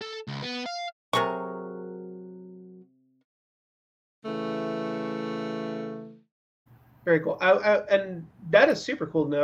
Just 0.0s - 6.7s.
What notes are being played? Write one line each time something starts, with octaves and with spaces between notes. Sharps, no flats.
A4
C#2
B3
F5
C3 F#3 G#4 A#4 C#6
C#3 E3 A3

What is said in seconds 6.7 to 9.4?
Very cool. I, I, and that is super cool to know.